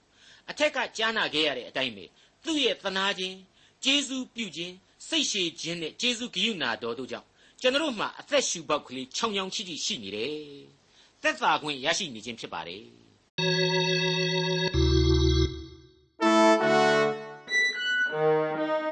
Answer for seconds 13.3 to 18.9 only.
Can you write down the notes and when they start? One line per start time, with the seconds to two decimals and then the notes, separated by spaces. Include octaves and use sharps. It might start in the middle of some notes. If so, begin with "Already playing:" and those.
13.38 E3 F#4 C#5 A#5
14.74 D2 C3 E4 F#4
16.21 A3 E4 A4
16.60 D3 A3 F#4
17.48 B6
17.78 F#6
18.11 D#3
18.57 D#4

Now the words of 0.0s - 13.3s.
အထက်ကကြားနာခဲ့ရတဲ့အတိုင်းပဲသူ့ရဲ့သနာခြင်းကျေးဇူးပြုခြင်းစိတ်ရှည်ခြင်းနဲ့ကျေးဇူးဂရုဏာတော်တို့ကြောင့်ကျွန်တော်မှအသက်ရှူပေါက်ကလေးချောင်ချောင်ချိချိရှိနေတယ်သက်သာခွင့်ရရှိနေခြင်းဖြစ်ပါတယ်